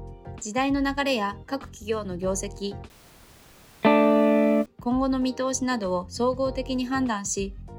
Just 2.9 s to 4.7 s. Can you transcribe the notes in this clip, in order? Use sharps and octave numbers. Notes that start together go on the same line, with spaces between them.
A3 D4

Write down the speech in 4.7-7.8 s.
今後の見通しなどを総合的に判断し、